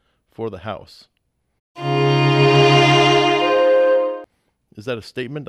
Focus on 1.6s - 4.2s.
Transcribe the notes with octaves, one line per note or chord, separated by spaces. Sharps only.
C#3 D#4 F4 G#4
C5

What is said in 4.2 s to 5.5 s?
Is that a statement?